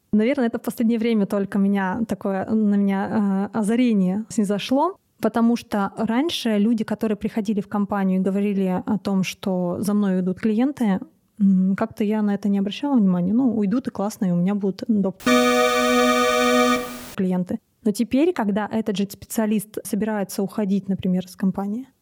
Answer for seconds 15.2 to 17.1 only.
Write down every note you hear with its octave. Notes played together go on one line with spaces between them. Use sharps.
B3 D#5 D6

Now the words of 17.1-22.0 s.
клиенты. Но теперь, когда этот же специалист собирается уходить, например, из компании,